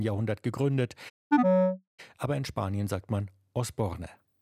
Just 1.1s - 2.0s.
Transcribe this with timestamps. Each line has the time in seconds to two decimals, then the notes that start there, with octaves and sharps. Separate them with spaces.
1.32 D4
1.38 B3
1.43 F#3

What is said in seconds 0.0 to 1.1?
Jahrhundert gegründet,